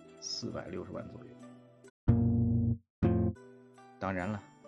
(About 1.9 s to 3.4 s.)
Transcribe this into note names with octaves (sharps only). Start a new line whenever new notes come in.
B1 F#2 A#2 A#3
F2 A2 F3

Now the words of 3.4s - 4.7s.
当然了，